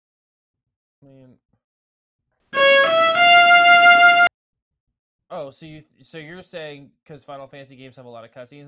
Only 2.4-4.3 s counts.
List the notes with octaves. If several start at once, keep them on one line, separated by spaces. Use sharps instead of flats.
C#5
E5
F5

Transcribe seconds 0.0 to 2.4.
I mean,